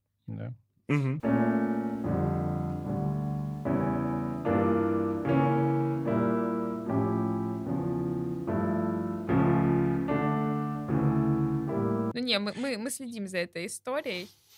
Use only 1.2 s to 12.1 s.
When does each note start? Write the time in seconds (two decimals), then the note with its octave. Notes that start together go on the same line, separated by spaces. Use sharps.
1.23 A#2 A3 C#4
2.04 F2 D3 G3
2.84 D2 D3 G3
3.65 E2 C#3 G3 C#4 E4
4.45 G2 E3 A#3 D4 F4
5.25 C#3 E3 A#3 C#4
6.05 A#2 G3 A#3 E4
6.86 A2 F3 C#4 E4 G4
7.66 E2 C#3 F3
8.47 G2 F3 A3 E4
9.27 C#2 C#3 F3 A3
10.08 D3 A3 D4
10.88 D2 C#3 E3 A3
11.68 A2 G3 A#3 E4 G4